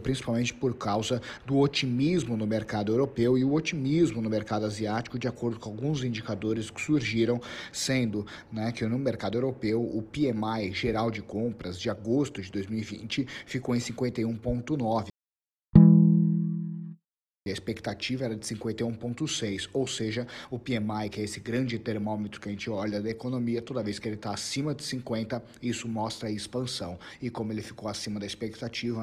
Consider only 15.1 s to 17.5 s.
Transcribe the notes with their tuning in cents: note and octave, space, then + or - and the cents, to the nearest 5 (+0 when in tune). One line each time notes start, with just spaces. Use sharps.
E3 +0 G#3 -20